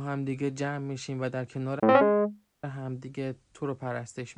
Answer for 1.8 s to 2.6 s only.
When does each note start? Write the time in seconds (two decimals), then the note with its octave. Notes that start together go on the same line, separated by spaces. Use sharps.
1.83 A2
1.89 C4
1.95 C#4
2.01 G#3